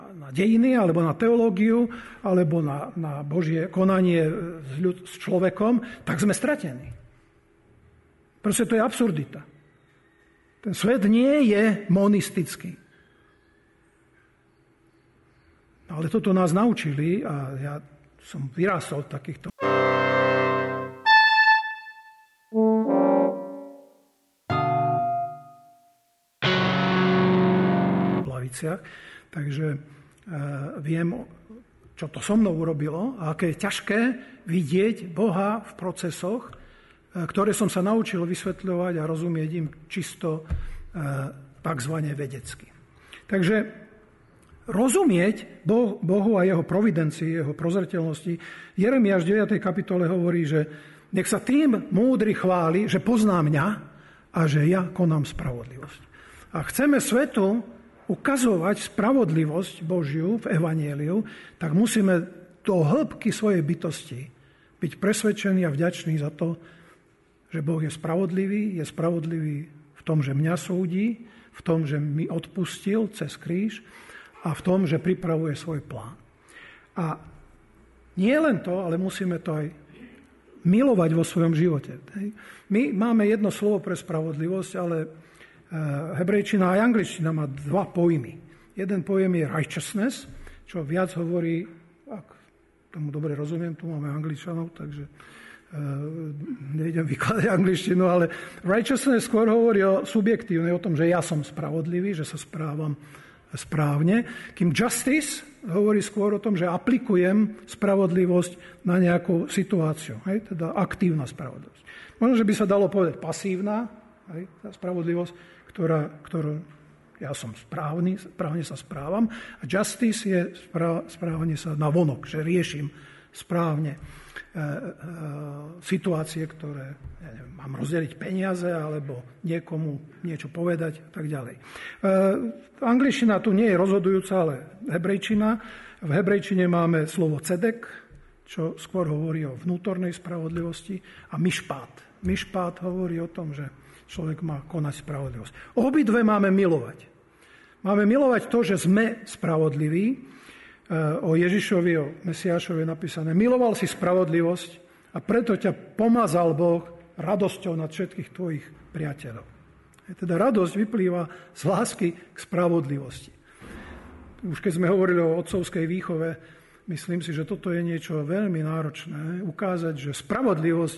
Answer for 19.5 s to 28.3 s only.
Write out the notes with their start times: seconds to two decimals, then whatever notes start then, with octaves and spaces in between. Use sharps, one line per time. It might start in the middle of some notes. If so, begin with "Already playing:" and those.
19.61 G2 C3 C5
21.06 A5
22.54 A3
22.85 F3 G3 A#3 C4 C#4
24.50 B2 D3 F5 D#6
26.44 C#2 F#3